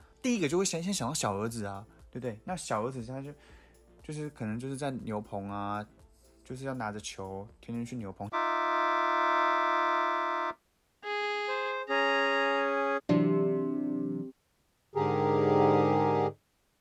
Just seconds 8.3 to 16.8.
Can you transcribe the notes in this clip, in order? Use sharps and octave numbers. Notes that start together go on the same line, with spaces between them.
D#4 F4 E5 D6
G#4
C5
C#4 G#4 A#5
C3 E3 F#3 D4
G#2 D3 G4 G#4 A#4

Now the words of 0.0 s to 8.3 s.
第一个就会先先想到小儿子啊，对不对？那小儿子他就就是可能就是在牛棚啊。就是要拿着球，天天去牛棚。